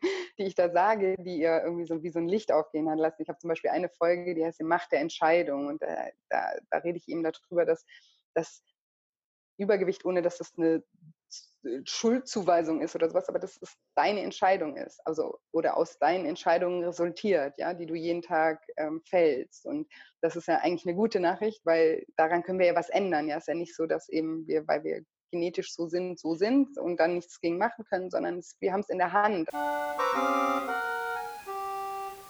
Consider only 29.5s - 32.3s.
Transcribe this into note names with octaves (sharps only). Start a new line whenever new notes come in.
D4 F#5
B4 C5 A#5 C#6 D6 E6
C4 C#4 G4 F5 D6 D#6
A#4 F#5
G#5
G4